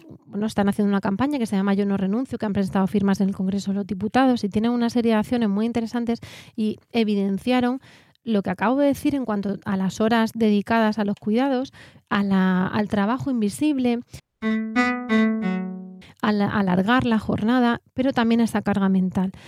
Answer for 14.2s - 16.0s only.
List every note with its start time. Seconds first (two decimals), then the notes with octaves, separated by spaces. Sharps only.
14.42 A3
14.75 B3
15.09 A3
15.42 F#3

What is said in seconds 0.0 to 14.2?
bueno, están haciendo una campaña que se llama Yo no renuncio, que han presentado firmas en el Congreso de los Diputados y tienen una serie de acciones muy interesantes y evidenciaron lo que acabo de decir en cuanto a las horas dedicadas a los cuidados, al trabajo invisible,